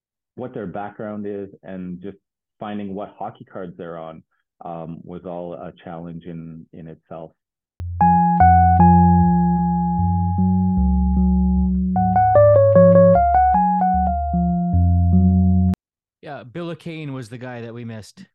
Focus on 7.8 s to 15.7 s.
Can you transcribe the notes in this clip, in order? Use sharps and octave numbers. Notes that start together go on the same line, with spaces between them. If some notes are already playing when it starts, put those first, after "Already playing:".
Already playing: F2
F3 G#5
F2 F#5
F3 G#5
D2
F3
F#2
F#3
C#2
F#3
D2
G#2 F#5
F#5
G#2 D5
C#5
F3 C#5
C#5
C#2 F5
F#5
F#3 G#5
F#5
D2
F5
F3
F2
F#3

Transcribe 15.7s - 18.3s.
Yeah, Bill Kane was the guy that we missed.